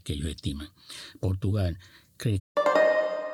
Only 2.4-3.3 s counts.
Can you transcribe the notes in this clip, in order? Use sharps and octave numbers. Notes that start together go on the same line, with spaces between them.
D5
C5
D#5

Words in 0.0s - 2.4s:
que ellos estiman. Portugal cree